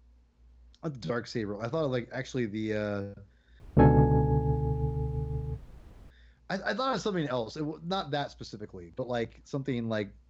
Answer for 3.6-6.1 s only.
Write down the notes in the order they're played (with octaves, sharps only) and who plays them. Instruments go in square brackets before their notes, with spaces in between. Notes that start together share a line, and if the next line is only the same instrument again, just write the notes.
[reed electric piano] C#2 B2 D3 A4 G#5